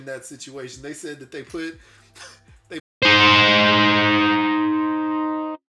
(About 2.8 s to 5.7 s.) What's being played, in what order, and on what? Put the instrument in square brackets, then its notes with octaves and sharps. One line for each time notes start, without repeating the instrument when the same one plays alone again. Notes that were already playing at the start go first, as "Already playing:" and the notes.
[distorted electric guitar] D#4 C5